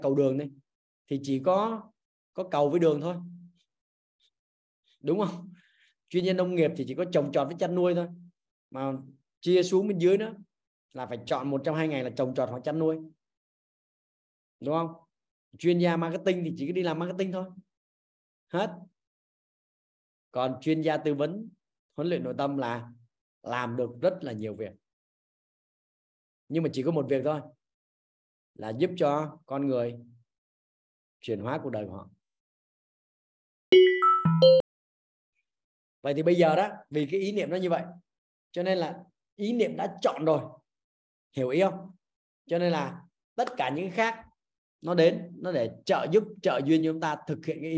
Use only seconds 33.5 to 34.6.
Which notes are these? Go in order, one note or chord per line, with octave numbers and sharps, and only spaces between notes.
F#4
B6
E6
E3
C5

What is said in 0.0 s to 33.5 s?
cầu đường đi, thì chỉ có có cầu với đường thôi. Đúng không? Chuyên gia nông nghiệp thì chỉ có trồng trọt với chăn nuôi thôi. Mà chia xuống bên dưới nữa là phải chọn một trong hai ngày là trồng trọt hoặc chăn nuôi. Đúng không? Chuyên gia marketing thì chỉ có đi làm marketing thôi. Hết. Còn chuyên gia tư vấn, huấn luyện nội tâm là làm được rất là nhiều việc. Nhưng mà chỉ có một việc thôi, là giúp cho con người chuyển hóa cuộc đời của họ